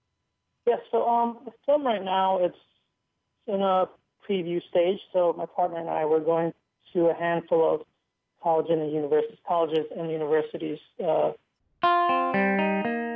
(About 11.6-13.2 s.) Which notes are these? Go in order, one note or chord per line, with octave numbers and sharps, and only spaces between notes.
F4
C4
G3
D#4
A#3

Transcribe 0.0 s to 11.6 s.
Yes, yeah, so um, the film right now it's in a preview stage. So my partner and I were going to a handful of colleges and universities, colleges and universities uh,